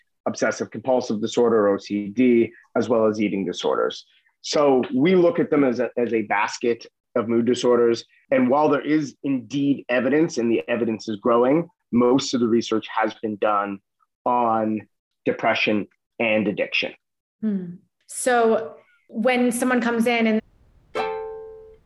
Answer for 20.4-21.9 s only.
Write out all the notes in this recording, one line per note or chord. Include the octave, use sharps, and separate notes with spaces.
A4 C5 D5 F5 G5 A5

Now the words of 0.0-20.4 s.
obsessive compulsive disorder, OCD, as well as eating disorders. So we look at them as a, as a basket of mood disorders. And while there is indeed evidence and the evidence is growing, most of the research has been done on depression and addiction. Hmm. So when someone comes in and